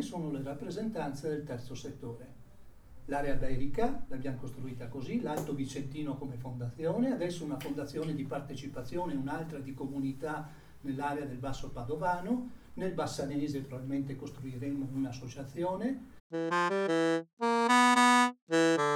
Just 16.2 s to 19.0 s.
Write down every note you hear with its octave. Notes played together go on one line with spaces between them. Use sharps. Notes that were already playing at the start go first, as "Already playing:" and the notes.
E3
F3
G3
E3
A#3
B3
B3
E3
D3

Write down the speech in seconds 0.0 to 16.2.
sono le rappresentanze del terzo settore. L'area Berica l'abbiamo costruita così, l'Alto Vicentino come fondazione, adesso una fondazione di partecipazione, un'altra di comunità nell'area del Basso Padovano, nel Bassanese probabilmente costruiremo un'associazione,